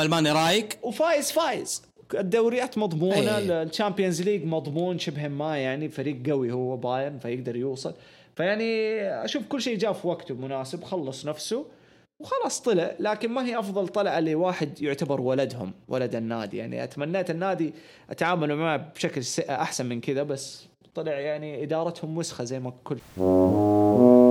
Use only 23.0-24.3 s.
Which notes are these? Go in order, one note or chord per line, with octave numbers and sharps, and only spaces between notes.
F#2
G#2
B2